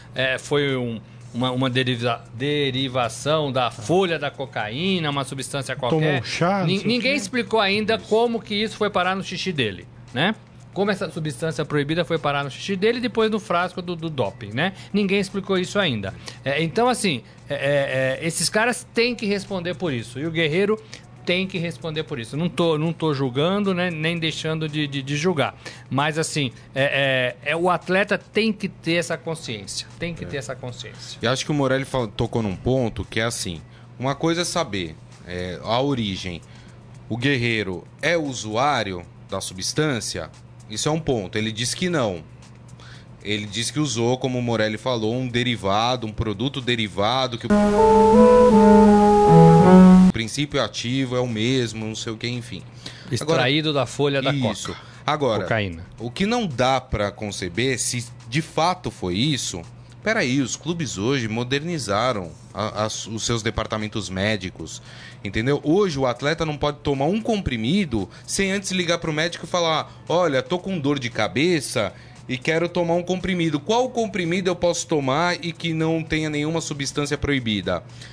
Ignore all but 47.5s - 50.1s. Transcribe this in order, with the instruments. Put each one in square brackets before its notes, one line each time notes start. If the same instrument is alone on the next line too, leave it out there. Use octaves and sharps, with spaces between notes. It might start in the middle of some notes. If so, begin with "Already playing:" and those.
Already playing: [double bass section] G#3
[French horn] A4
[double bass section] A3 [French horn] B4
[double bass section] G#3 [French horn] A4
[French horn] G#4
[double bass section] E3
F#3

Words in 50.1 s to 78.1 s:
princípio ativo é o mesmo, não sei o que, enfim. Extraído Agora, da folha da isso. coca. Agora, Cocaína. o que não dá para conceber, se de fato foi isso, peraí, os clubes hoje modernizaram a, a, os seus departamentos médicos, entendeu? Hoje o atleta não pode tomar um comprimido sem antes ligar para o médico e falar: olha, tô com dor de cabeça e quero tomar um comprimido. Qual comprimido eu posso tomar e que não tenha nenhuma substância proibida?